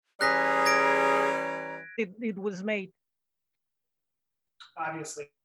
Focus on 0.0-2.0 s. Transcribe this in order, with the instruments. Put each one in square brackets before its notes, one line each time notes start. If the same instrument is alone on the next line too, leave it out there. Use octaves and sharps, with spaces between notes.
[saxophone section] E3 G3 C#4 [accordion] G#4 [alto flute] A#5 [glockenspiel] F#6 A#6 B6
[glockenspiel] G#6 A#6 D7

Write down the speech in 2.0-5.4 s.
it, it was made. Obviously,